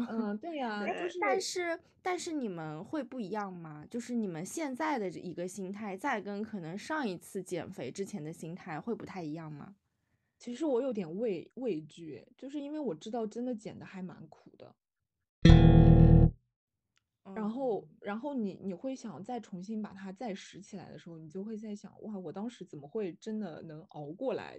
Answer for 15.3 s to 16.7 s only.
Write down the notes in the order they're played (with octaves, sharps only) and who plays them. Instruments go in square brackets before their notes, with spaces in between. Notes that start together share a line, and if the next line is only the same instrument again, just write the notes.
[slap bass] D#1 E3